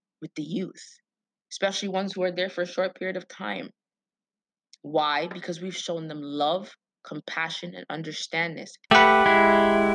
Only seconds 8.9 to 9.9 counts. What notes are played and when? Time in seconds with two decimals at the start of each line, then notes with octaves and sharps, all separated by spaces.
8.91 A3 G4 B4 F#5
9.26 G#3 E4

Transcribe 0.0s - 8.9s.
with the youth, especially ones who are there for a short period of time. Why? Because we've shown them love, compassion, and understanding,